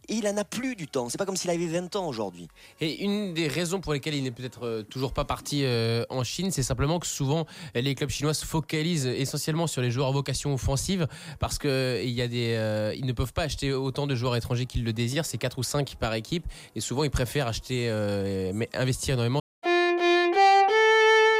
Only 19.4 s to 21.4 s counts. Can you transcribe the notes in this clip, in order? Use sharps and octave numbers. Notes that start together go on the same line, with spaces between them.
F4
F4
G4
A4